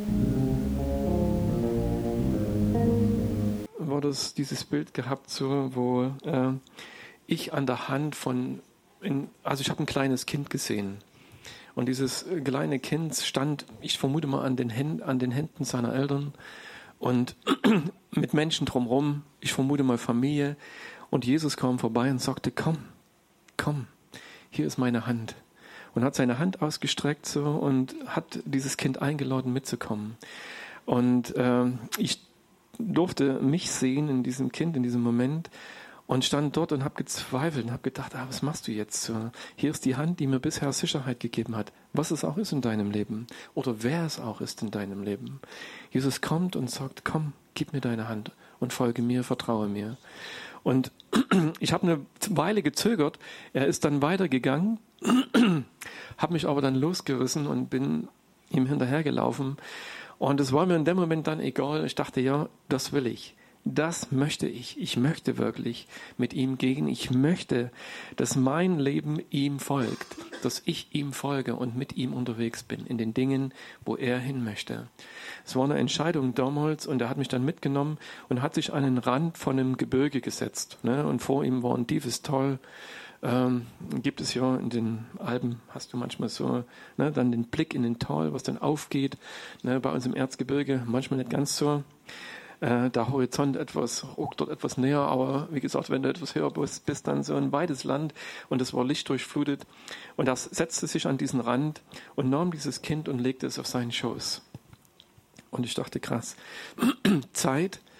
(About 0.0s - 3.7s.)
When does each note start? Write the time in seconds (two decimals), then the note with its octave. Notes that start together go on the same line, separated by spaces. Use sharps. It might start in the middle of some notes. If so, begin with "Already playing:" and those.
Already playing: G#3
0.08 A#1
0.21 C3
0.36 C3
0.50 C#2
0.64 C#3
0.79 C#3
0.92 C#2
1.06 G#2 F3
1.21 G#2
1.34 G#1
1.49 A#2
1.63 A#2
1.77 A#1
1.91 A#2
2.05 A#2
2.19 C2
2.33 G#2
2.48 G#2
2.62 G#1
2.75 G#2 A#3
2.89 G#2
3.03 A#1
3.18 G#2
3.32 G#2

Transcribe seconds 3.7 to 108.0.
war das dieses Bild gehabt, so wo äh, ich an der Hand von, in, also ich habe ein kleines Kind gesehen und dieses kleine Kind stand, ich vermute mal, an den, Händen, an den Händen seiner Eltern und mit Menschen drumherum, ich vermute mal Familie. Und Jesus kam vorbei und sagte, komm, komm, hier ist meine Hand. Und hat seine Hand ausgestreckt so und hat dieses Kind eingeladen mitzukommen. Und äh, ich durfte mich sehen in diesem Kind, in diesem Moment und stand dort und habe gezweifelt und habe gedacht, ah, was machst du jetzt? Hier ist die Hand, die mir bisher Sicherheit gegeben hat, was es auch ist in deinem Leben oder wer es auch ist in deinem Leben. Jesus kommt und sagt, komm, gib mir deine Hand und folge mir, vertraue mir. Und ich habe eine Weile gezögert, er ist dann weitergegangen, habe mich aber dann losgerissen und bin ihm hinterhergelaufen. Und es war mir in dem Moment dann egal. Ich dachte, ja, das will ich. Das möchte ich. Ich möchte wirklich mit ihm gehen. Ich möchte, dass mein Leben ihm folgt, dass ich ihm folge und mit ihm unterwegs bin in den Dingen, wo er hin möchte. Es war eine Entscheidung damals und er hat mich dann mitgenommen und hat sich an den Rand von einem Gebirge gesetzt. Ne? Und vor ihm war ein tiefes Tal. Ähm, gibt es ja in den Alpen, hast du manchmal so, ne, dann den Blick in den Tal, was dann aufgeht. Ne, bei uns im Erzgebirge manchmal nicht ganz so äh, der Horizont etwas, ruckt dort etwas näher, aber wie gesagt, wenn du etwas höher bist, bist dann so ein weites Land und es war lichtdurchflutet und das setzte sich an diesen Rand und nahm dieses Kind und legte es auf seinen Schoß. Und ich dachte, krass, Zeit